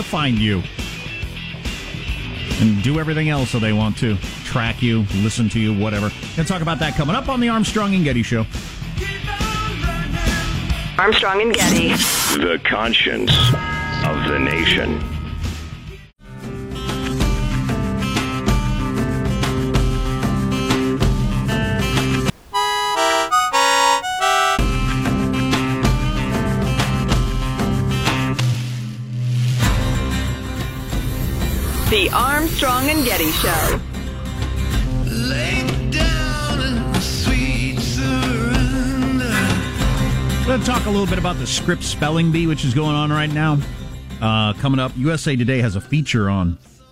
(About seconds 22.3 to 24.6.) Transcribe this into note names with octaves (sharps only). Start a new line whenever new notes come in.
G#4 B5
E4 G4 A#4
F#5 D#6
C#4 B4 A#5
F#5
G4 E5 F#5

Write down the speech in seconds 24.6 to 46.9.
The Armstrong and Getty Show. We're going to talk a little bit about the Scripps spelling bee, which is going on right now. Uh, coming up, USA Today has a feature on